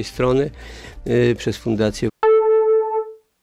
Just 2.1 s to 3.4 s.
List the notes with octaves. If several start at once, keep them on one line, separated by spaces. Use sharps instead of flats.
A4